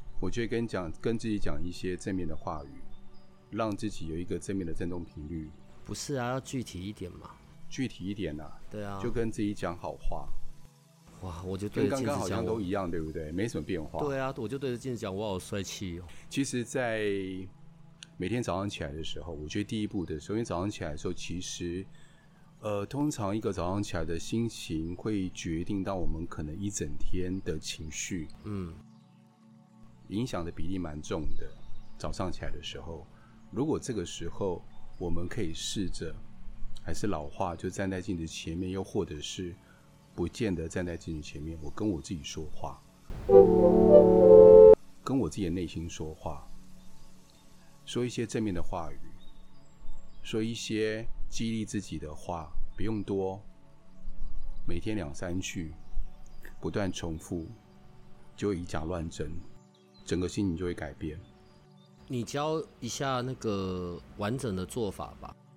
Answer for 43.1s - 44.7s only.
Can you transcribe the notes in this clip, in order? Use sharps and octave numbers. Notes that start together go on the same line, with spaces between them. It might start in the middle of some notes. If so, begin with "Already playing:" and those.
A2 F#3 A3 G4 B4
A4 C5
B4 D5
A4 C5